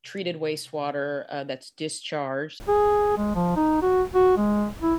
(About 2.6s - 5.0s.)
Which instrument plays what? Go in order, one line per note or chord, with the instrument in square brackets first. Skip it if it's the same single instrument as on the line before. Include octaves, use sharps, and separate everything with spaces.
[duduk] G#4
G#3
F3
D#4
F#4
F#4
G#3
E4